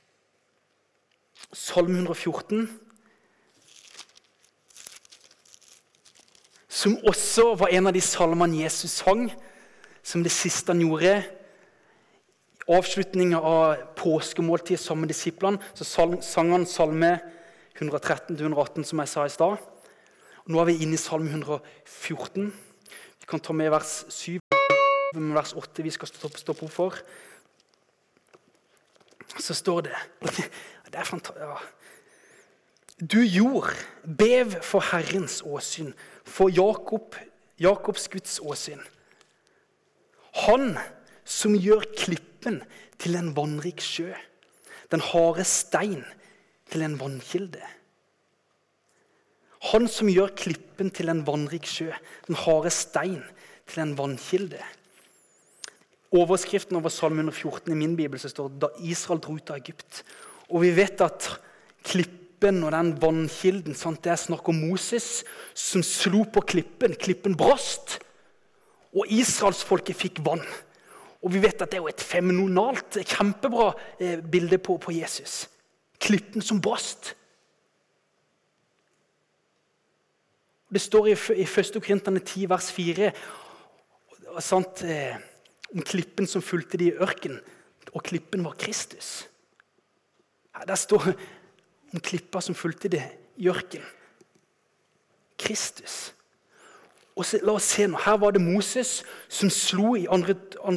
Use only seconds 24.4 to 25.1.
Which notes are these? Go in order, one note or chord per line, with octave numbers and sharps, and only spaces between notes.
C#5
C#5